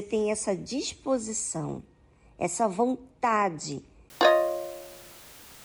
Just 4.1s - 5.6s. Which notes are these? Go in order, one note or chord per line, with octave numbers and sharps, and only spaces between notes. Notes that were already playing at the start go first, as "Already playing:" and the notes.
F4 C#5 D#5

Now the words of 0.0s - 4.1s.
tem essa disposição, essa vontade